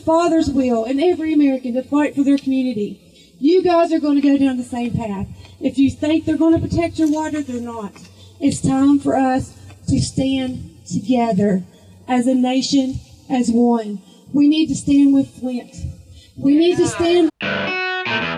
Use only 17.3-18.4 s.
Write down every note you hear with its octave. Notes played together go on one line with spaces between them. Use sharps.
D2 G2
F#4
A#2 A3
E2